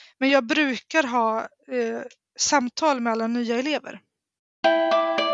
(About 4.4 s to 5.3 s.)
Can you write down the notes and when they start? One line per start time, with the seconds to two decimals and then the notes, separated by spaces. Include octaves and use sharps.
4.64 E4 G5
4.91 E4 D6
5.18 D5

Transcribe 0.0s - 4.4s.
Men jag brukar ha eh, samtal med alla nya elever.